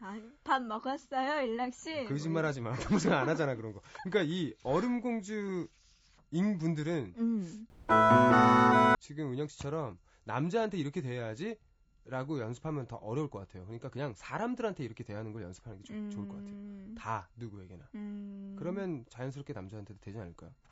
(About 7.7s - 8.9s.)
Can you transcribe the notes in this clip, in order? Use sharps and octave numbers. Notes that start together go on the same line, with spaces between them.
A2 A3 E4 B4 E5
B2 B3
A2 A3 B3 F#4 A4 F#5
E4 B4 F#5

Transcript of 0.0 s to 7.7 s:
아, 밥 먹었어요, 일락 씨? 거짓말 하지 마. 평소에 안 하잖아, 그런 거. 그러니까 이 얼음공주인 분들은 음.